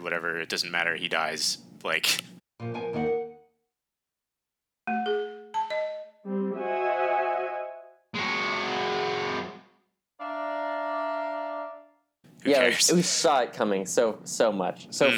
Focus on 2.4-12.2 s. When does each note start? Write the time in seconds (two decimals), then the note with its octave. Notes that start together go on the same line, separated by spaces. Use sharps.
2.60 A#2 F3
2.74 F3 B3 A#4 G#5
2.93 D#2 D#3 A#3 A#4 D5 F#5
3.06 F#5
4.87 A3
5.06 G#4
5.54 A5
5.70 D#5
6.24 G3 C4
6.56 F#4 C5 D#5 E5 F#5 G#5
8.15 G#3 F#4
10.20 D4 D5 E5 F5 A#5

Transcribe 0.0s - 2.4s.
Whatever, it doesn't matter. He dies. Like